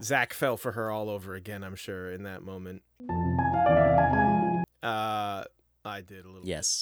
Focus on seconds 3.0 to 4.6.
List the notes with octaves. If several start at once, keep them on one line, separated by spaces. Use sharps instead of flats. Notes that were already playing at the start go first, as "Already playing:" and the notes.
Already playing: B3
F2 A5
C3
E3 G#5
E3 F5
E2 D5
E5
C3 F5
C3 G#5
G#3 G#5
F3
F3